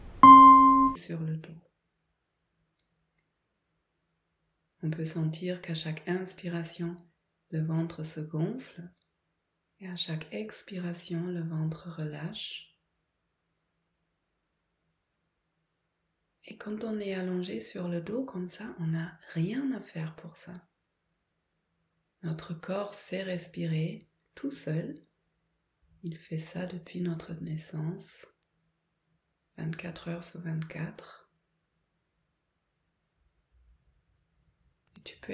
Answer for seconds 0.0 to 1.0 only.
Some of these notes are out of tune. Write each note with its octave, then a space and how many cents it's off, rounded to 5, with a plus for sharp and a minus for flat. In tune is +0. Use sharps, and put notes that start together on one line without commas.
C#4 -35 C6 +0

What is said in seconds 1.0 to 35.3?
sur le dos. On peut sentir qu'à chaque inspiration, le ventre se gonfle et à chaque expiration, le ventre relâche. Et quand on est allongé sur le dos comme ça, on n'a rien à faire pour ça. Notre corps sait respirer tout seul. Il fait ça depuis notre naissance, 24 heures sur 24. tu peux